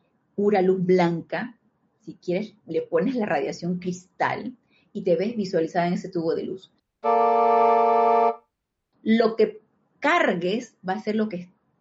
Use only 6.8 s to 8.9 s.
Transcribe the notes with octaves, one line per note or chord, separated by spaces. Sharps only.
A#3 A4 D5